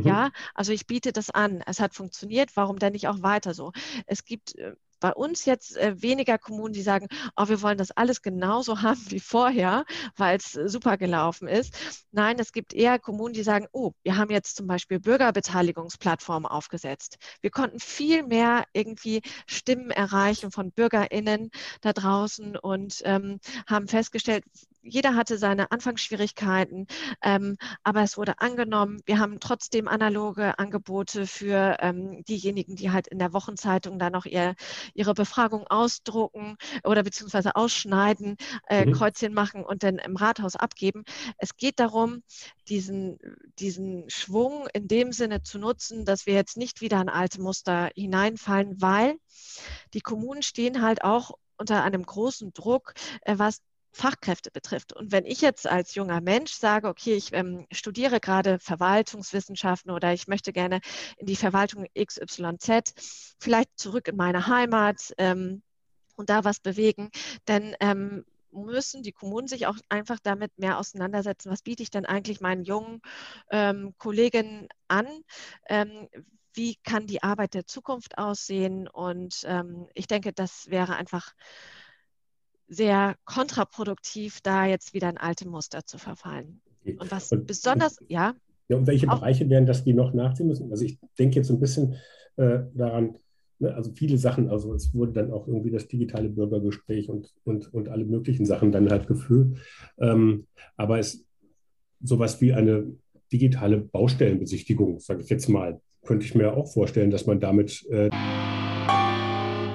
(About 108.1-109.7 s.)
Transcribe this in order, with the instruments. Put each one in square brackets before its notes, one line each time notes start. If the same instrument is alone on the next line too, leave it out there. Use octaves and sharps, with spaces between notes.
[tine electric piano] G#2 C4 [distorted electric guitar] F3 E4
[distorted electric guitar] G#3 D5 [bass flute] F4 [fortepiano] F#5 G5 C#6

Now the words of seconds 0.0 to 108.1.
Ja, also ich biete das an. Es hat funktioniert. Warum denn nicht auch weiter so? Es gibt äh, bei uns jetzt äh, weniger Kommunen, die sagen, oh, wir wollen das alles genauso haben wie vorher, weil es äh, super gelaufen ist. Nein, es gibt eher Kommunen, die sagen, oh, wir haben jetzt zum Beispiel Bürgerbeteiligungsplattformen aufgesetzt. Wir konnten viel mehr irgendwie Stimmen erreichen von BürgerInnen da draußen und ähm, haben festgestellt, jeder hatte seine Anfangsschwierigkeiten, ähm, aber es wurde angenommen. Wir haben trotzdem analoge Angebote für ähm, diejenigen, die halt in der Wochenzeitung da noch ihr, ihre Befragung ausdrucken oder beziehungsweise ausschneiden, äh, mhm. Kreuzchen machen und dann im Rathaus abgeben. Es geht darum, diesen, diesen Schwung in dem Sinne zu nutzen, dass wir jetzt nicht wieder in alte Muster hineinfallen, weil die Kommunen stehen halt auch unter einem großen Druck, äh, was Fachkräfte betrifft. Und wenn ich jetzt als junger Mensch sage, okay, ich ähm, studiere gerade Verwaltungswissenschaften oder ich möchte gerne in die Verwaltung XYZ, vielleicht zurück in meine Heimat ähm, und da was bewegen, dann ähm, müssen die Kommunen sich auch einfach damit mehr auseinandersetzen. Was biete ich denn eigentlich meinen jungen ähm, Kolleginnen an? Ähm, wie kann die Arbeit der Zukunft aussehen? Und ähm, ich denke, das wäre einfach sehr kontraproduktiv, da jetzt wieder in alte Muster zu verfallen. Okay. Und was und, besonders, und, ja. Ja, und welche Bereiche wären das, die noch nachziehen müssen? Also ich denke jetzt so ein bisschen äh, daran, ne, also viele Sachen, also es wurde dann auch irgendwie das digitale Bürgergespräch und, und, und alle möglichen Sachen dann halt geführt. Ähm, aber es sowas wie eine digitale Baustellenbesichtigung, sage ich jetzt mal, könnte ich mir auch vorstellen, dass man damit, äh,